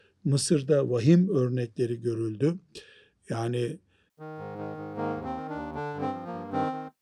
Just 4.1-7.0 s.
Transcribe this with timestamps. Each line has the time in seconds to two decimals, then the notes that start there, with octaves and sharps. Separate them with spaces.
4.19 D#3
4.38 G#2
4.58 D#3
4.77 G#2
4.97 D#3 A#3
5.16 D#2
5.24 C4
5.36 D#3
5.49 D4
5.55 D#2
5.75 D3 D4
5.94 G2
6.01 C4
6.13 F3
6.27 A#3
6.33 G2
6.53 D#3 C4
6.72 D#3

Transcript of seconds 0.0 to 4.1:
Mısır'da vahim örnekleri görüldü. Yani